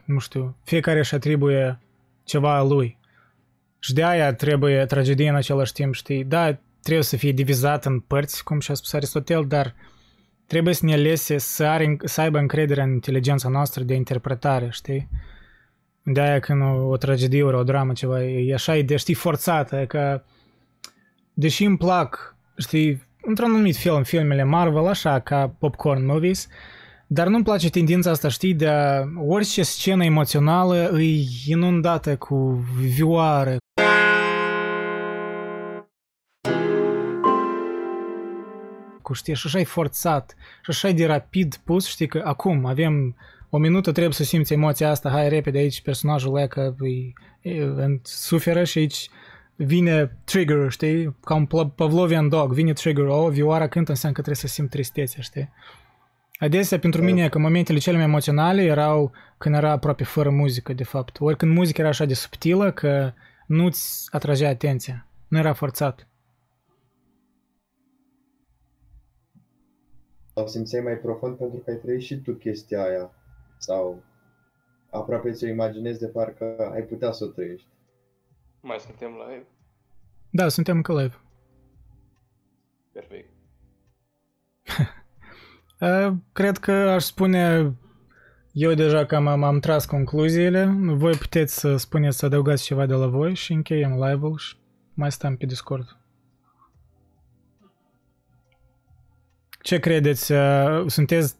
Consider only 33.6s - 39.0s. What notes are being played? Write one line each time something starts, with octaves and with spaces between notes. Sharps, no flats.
F3 G#3
C3 E3 G#3 F4
G3 A3 C4 C6